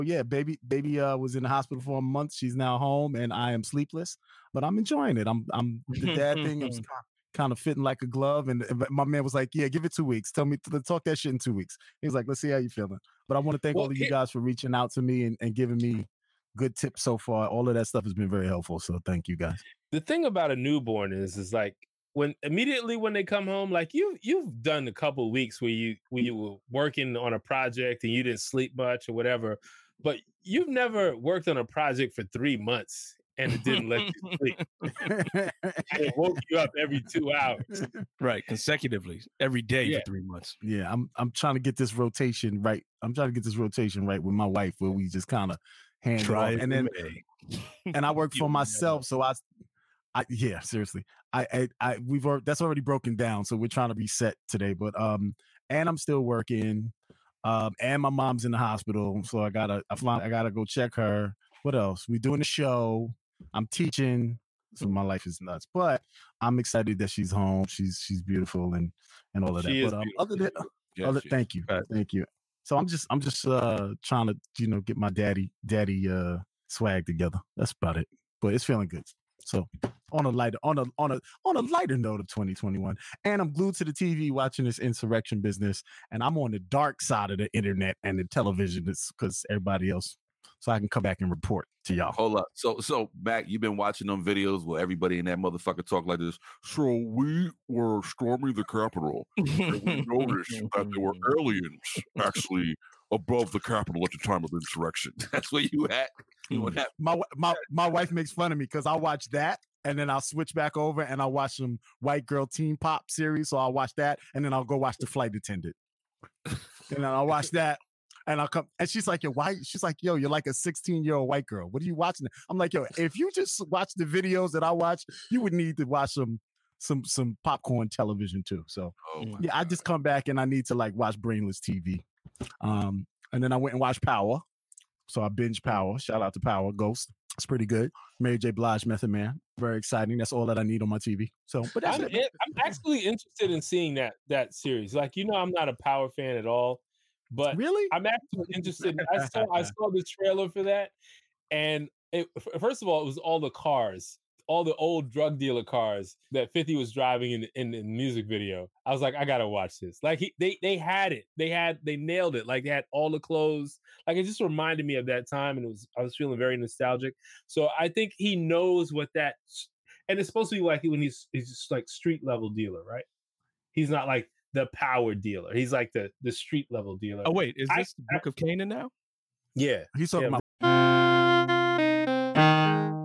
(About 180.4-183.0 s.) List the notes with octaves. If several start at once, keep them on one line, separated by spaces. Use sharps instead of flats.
C3 F4
F4
D#4
C4
D#3
G#3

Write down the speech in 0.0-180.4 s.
yeah, baby baby uh was in the hospital for a month. She's now home, and I am sleepless, but I'm enjoying it. I'm I'm the dad thing. I'm kind of fitting like a glove, and and my man was like, "Yeah, give it two weeks. Tell me to talk that shit in two weeks." He was like, "Let's see how you feeling." But I want to thank all of you guys for reaching out to me and, and giving me good tips so far. All of that stuff has been very helpful. So thank you guys. the thing about a newborn is is like when immediately when they come home like you you've done a couple weeks where you when you were working on a project and you didn't sleep much or whatever but you've never worked on a project for three months and it didn't let you sleep it woke you up every two hours Right, consecutively every day Yeah. for three months. Yeah, I'm I'm trying to get this rotation right. I'm trying to get this rotation right with my wife where we just kind of hand it off. and then and I work for myself, so I, I yeah, seriously, I, I, I we've already, that's already broken down, so we're trying to reset today. But um, and I'm still working, um, and my mom's in the hospital, so I gotta, I fly, I gotta go check her. What else? We doing a show. I'm teaching, so my life is nuts. But I'm excited that she's home. She's she's beautiful and and all of that. She is but um, other than Yeah, other, thank you, Right. thank you. So I'm just I'm just uh trying to you know get my daddy daddy uh swag together. That's about it. But it's feeling good. So on a lighter on a on a on a lighter note of 2021, and I'm glued to the TV watching this insurrection business, and I'm on the dark side of the internet and the television because everybody else, so I can come back and report to y'all. Hold up. So, so Mac, you've been watching them videos where everybody in that motherfucker talk like this. So we were storming the Capitol, and we noticed that there were aliens actually above the Capitol at the time of the insurrection. That's where you at. You? My my my wife makes fun of me because I watch that. And then I'll switch back over and I'll watch some white girl teen pop series. So I'll watch that and then I'll go watch the flight attendant. and then I'll watch that and I'll come and she's like, yo, why? She's like, yo, you're like a 16 year old white girl. What are you watching? I'm like, yo, if you just watch the videos that I watch, you would need to watch some some some popcorn television too. So Oh, yeah, I just come back and I need to like watch brainless TV. Um, and then I went and watched Power. So I binge Power. Shout out to Power Ghost. It's pretty good. Mary J. Blige, Method Man. Very exciting. That's all that I need on my TV. So, but that's I'm, in- I'm actually interested in seeing that that series. Like you know, I'm not a Power fan at all, but really, I'm actually interested. I saw I saw the trailer for that, and it, first of all, it was all the cars, all the old drug dealer cars that 50 was driving in the, in the music video. I was like, I gotta watch this. Like he, they they had it. They had they nailed it. Like they had all the clothes. Like it just reminded me of that time, and it was I was feeling very nostalgic. So I think he knows what that, and it's supposed to be like when he's he's just like street level dealer, right? He's not like the power dealer. He's like the the street level dealer. Oh wait, is I- this the Book of Kanan now? Yeah, He's talking Yeah, about